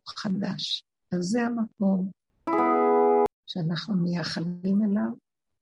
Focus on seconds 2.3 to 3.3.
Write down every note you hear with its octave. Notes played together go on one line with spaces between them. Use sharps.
E4
G#4
B3